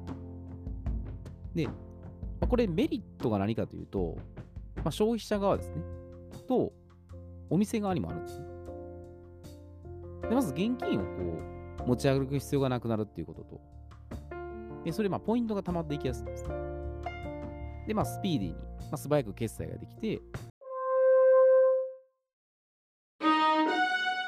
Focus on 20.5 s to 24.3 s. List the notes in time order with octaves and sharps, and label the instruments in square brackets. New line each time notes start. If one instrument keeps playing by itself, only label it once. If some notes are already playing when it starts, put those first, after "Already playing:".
[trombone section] C5
[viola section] D#4
F#5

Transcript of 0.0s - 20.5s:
ねで、まあ、これメリットが何かというと、まあ、消費者側ですね。と、お店側にもあるんですね。でまず現金をこう持ち歩く必要がなくなるっていうことと、でそれまあポイントが溜まっていきやすいんですね。で、まあ、スピーディーに、まあ、素早く決済ができて、